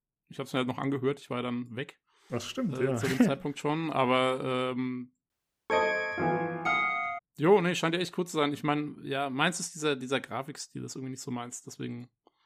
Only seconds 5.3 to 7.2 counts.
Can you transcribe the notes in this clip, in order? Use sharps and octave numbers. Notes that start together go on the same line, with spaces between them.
A4 C5 D#5 C#6 G#6 D7
E3 F3 F4
F5 F#5 D#6 F6 C#7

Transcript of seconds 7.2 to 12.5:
jo, nee, scheint ja echt cool zu sein. Ich meine, ja, meins ist dieser, dieser Grafikstil, ist irgendwie nicht so meins, deswegen